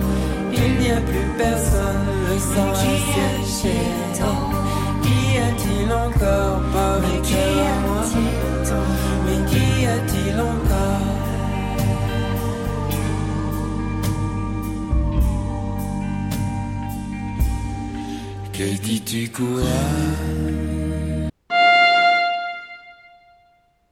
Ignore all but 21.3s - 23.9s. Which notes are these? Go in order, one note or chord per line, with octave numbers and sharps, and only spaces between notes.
F5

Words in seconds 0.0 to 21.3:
Il n'y a plus personne, le sang est séché. Y a-t-il encore pas vécu Mais qu'y a-t-il encore Que dis-tu courage